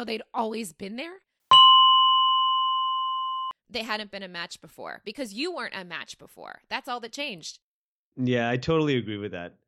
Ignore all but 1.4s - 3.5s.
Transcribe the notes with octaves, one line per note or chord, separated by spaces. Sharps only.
C6 F#7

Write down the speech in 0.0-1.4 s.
though they'd always been there